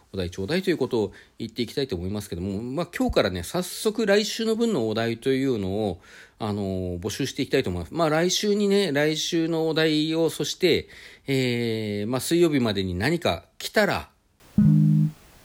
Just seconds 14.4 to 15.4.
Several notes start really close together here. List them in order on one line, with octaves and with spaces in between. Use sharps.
G#3 E3 D#3 D4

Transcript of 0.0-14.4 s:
お題ちょうだいということを言っていきたいと思いますけども、まあ、今日からね、早速来週の分のお題というのを、あの、募集していきたいと思います。まあ、来週にね、来週のお題を、そして、えー、まあ、水曜日までに何か来たら、